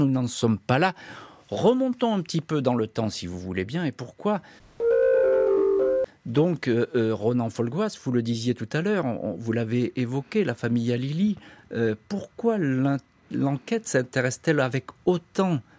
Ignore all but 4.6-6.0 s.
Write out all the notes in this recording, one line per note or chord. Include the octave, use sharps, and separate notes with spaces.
A#4
C5
C5
A4
G4
A4
G4
D#4
C5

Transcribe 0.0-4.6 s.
Nous n'en sommes pas là. Remontons un petit peu dans le temps, si vous voulez bien, et pourquoi